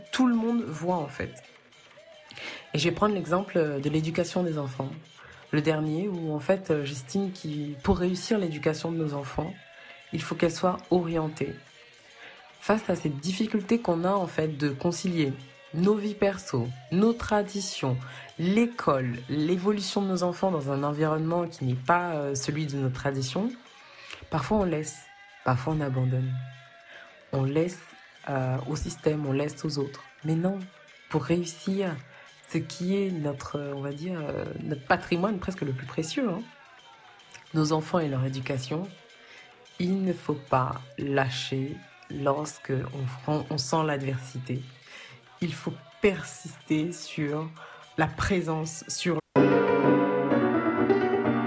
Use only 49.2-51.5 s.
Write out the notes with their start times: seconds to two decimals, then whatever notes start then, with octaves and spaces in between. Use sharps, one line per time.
49.36 C#3 G3 B3 D4 B4
49.52 A#4
49.68 A#4
49.83 C#3 G3 B3 D4 B4
50.30 B2 A#3 D4 C#5
50.42 F#4
50.54 E4
50.66 E4
50.77 B2 A#3 D4 F#4
50.90 G4
51.01 F#4
51.13 G4
51.24 B2 A#3 D4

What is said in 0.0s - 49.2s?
tout le monde voit en fait. Et je vais prendre l'exemple de l'éducation des enfants. Le dernier où en fait j'estime qu'il pour réussir l'éducation de nos enfants, il faut qu'elle soit orientée. Face à cette difficulté qu'on a en fait de concilier nos vies perso, nos traditions, l'école, l'évolution de nos enfants dans un environnement qui n'est pas euh, celui de nos traditions, parfois on laisse, parfois on abandonne. On laisse euh, au système, on laisse aux autres. Mais non, pour réussir ce qui est notre, on va dire, euh, notre patrimoine presque le plus précieux, hein, nos enfants et leur éducation, il ne faut pas lâcher lorsque on, on sent l'adversité il faut persister sur la présence, sur